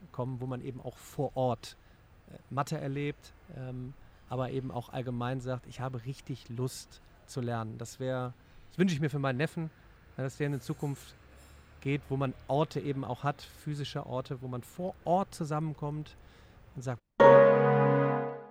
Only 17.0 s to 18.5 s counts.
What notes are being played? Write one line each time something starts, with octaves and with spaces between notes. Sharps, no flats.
C#3 G#3 B3 A#4 C#5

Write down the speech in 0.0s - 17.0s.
kommen, wo man eben auch vor Ort äh, Mathe erlebt, ähm, aber eben auch allgemein sagt, ich habe richtig Lust zu lernen. Das wäre, das wünsche ich mir für meinen Neffen, dass der in der Zukunft geht, wo man Orte eben auch hat, physische Orte, wo man vor Ort zusammenkommt und sagt,